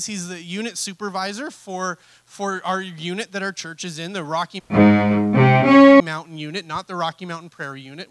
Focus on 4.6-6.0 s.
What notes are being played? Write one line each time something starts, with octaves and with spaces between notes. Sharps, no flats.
G#2
C3
C#4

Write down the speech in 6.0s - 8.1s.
Mountain unit, not the Rocky Mountain Prairie unit.